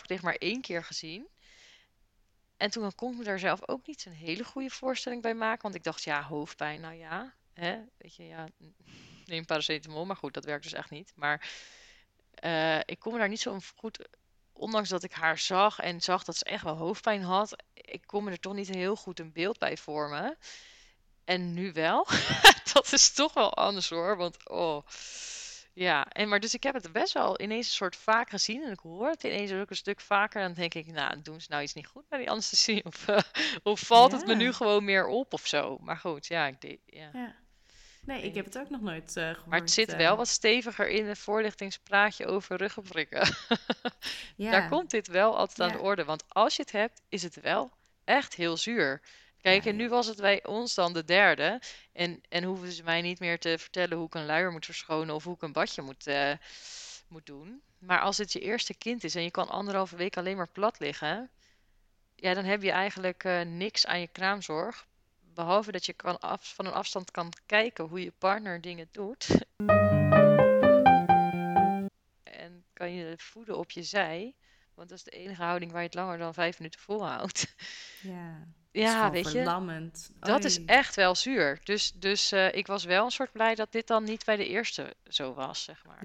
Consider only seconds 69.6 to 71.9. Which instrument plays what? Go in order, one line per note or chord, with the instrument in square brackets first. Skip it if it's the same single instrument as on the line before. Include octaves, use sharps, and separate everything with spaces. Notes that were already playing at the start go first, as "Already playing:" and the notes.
Already playing: [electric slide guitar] G#3
[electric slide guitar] G2 [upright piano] D#5
[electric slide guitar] D3
[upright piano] D#5
[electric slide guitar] G#3 [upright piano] D5
[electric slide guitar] G#3 [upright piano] C5
[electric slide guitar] C4 [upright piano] D5
[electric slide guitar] F3 [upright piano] G5
[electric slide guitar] F3 [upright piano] G5
[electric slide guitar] F3
[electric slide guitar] G3 [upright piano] G5